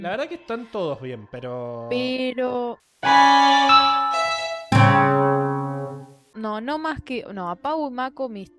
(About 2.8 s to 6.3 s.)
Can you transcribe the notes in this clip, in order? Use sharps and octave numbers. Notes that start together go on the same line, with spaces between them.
C#4 D5 F#5 G#5 B5
E6
E5
C#3 C4